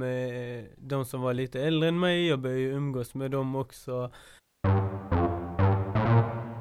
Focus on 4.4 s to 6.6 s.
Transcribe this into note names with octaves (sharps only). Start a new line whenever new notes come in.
G2
F2
G2
A2
A#2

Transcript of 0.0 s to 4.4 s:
eh, de som var lite äldre än mig, jag började ju umgås med dem också.